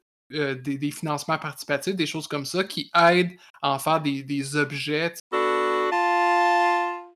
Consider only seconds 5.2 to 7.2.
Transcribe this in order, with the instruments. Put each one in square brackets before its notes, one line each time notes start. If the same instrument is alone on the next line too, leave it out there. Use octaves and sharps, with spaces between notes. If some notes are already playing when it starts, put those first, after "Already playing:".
[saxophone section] B3 D4 A4 [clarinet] F#4
[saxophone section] F4 [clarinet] A5